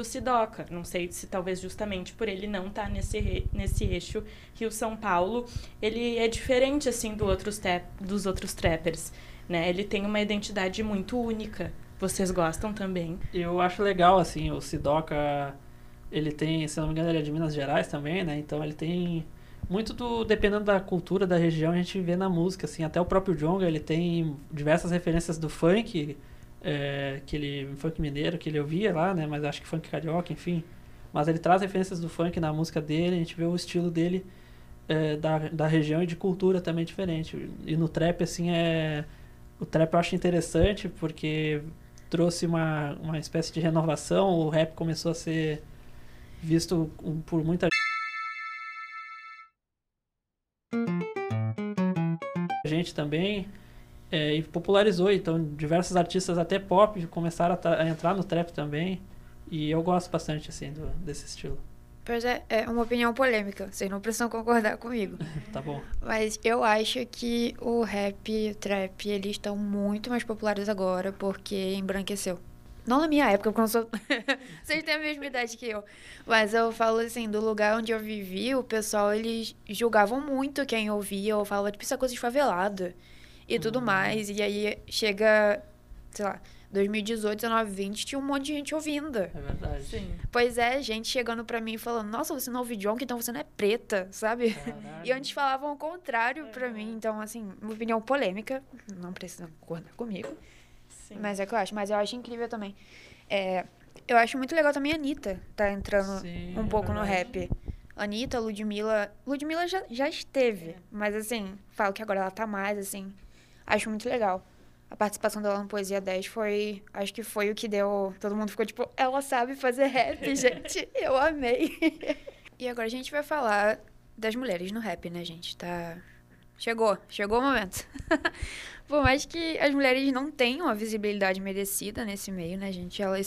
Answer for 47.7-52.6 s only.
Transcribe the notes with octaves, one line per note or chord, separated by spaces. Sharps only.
E6 A6 C7 C#7
A#3
F3
A4
G4
A2
G#3
F#3
E3
C#5
F3
G5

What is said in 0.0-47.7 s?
Sidoca. Não sei se talvez justamente por ele não estar tá nesse, nesse eixo Rio-São Paulo, ele é diferente, assim, do outros dos outros trappers, né? Ele tem uma identidade muito única. Vocês gostam também? Eu acho legal, assim, o Sidoca, ele tem, se não me engano, ele é de Minas Gerais também, né? Então ele tem muito do dependendo da cultura da região a gente vê na música assim até o próprio Jonga ele tem diversas referências do funk é, que ele funk mineiro que ele ouvia lá né mas acho que funk carioca enfim. Mas ele traz referências do funk na música dele a gente vê o estilo dele é, da, da região e de cultura também diferente. E no trap assim é o trap eu acho interessante porque trouxe uma, uma espécie de renovação o rap começou a ser visto por muita